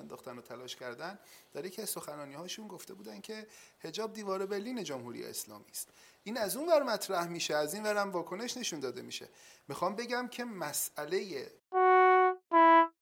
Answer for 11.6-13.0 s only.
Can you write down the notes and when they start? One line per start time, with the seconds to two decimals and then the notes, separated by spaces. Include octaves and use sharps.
11.74 F#4
12.53 E4